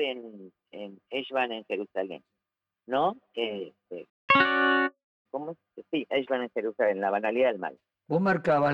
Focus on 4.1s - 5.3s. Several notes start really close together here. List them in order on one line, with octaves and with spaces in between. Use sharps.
C#5 C#4 F#4 D5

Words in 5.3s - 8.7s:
¿Cómo? Sí, Eichmann en Jerusalén, la banalidad del mal. Vos marcabas